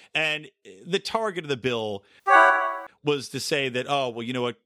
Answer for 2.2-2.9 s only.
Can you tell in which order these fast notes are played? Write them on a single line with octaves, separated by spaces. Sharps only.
G4 C#5 F#5 E4